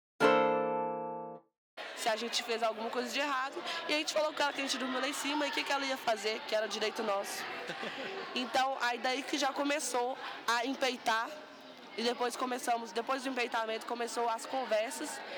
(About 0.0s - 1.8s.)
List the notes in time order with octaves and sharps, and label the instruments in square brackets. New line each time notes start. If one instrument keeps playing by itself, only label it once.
[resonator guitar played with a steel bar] E3 A#3 D4 A4 C5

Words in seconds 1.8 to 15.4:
se a gente fez alguma coisa de errado. E a gente falou com ela que a gente dormiu lá em cima e o que, que ela ia fazer, que era direito nosso. Então, aí daí que já começou a empeitar e depois começamos, depois do empeitamento, começou as conversas